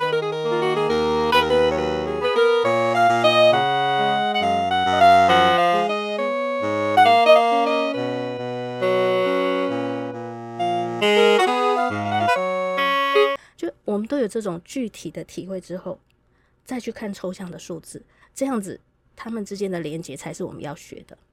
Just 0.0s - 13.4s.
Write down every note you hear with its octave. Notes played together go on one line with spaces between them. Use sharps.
D#3 B4
A#4
G#4
A#4
A#3 F4
F#4
G#4
D#2 A#4
D#2 B4
A#4
B4
C#5
F#3 B4
G#4
B3 B4
A#4
A#2 C#5
F5
A#2
D#5
C#3 F#5
G#3
F#5
F#2 F5
F#5
F#2
D#5
F5
F3 F#5
F5
G#3
D#5
B3 C#5
G#2
F#5
A#3 F5
D#5
F5
C#4
D#5
B2 B4
B2
F#3
C#4
A#2
A#2
F3 F5
G#3
A#4
F#4
B3 G#4
F5
G#2
F5
F#5
F5
B4
F#3 C#5
C#4
G#4